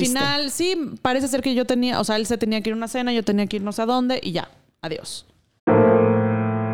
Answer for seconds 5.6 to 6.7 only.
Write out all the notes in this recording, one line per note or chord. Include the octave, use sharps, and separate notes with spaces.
A2 F3 A#3